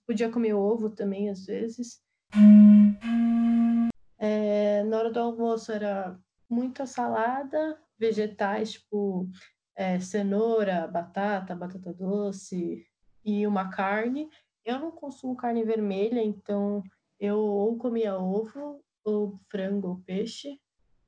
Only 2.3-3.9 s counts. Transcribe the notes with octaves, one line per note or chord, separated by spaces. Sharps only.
G#3
A#3